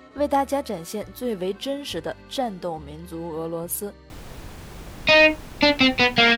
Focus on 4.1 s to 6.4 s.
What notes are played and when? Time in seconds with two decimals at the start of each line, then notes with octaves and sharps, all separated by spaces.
5.09 D#4
5.62 D4
5.80 C4
5.99 B3
6.18 A#3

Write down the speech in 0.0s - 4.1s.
为大家展现最为真实的战斗民族俄罗斯，